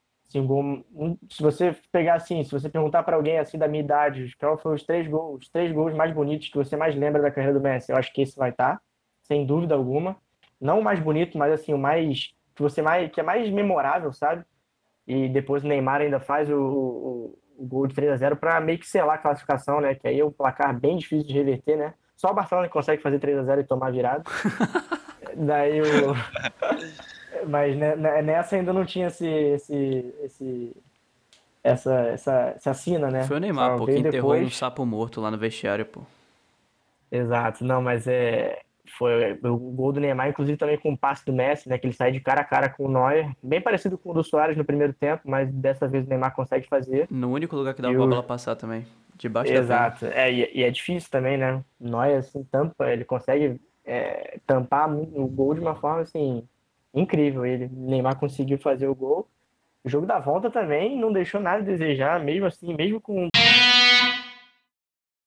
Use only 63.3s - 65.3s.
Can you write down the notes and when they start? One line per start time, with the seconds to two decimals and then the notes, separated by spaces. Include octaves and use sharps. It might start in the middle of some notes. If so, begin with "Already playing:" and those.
63.35 A#3
63.44 B3